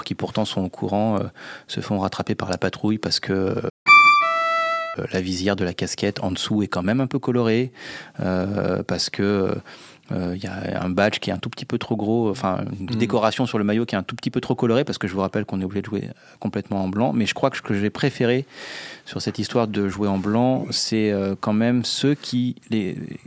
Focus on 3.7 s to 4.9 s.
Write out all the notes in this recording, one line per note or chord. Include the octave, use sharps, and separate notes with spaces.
D6 D7
E5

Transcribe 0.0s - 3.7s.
qui pourtant sont au courant euh, se font rattraper par la patrouille parce que euh,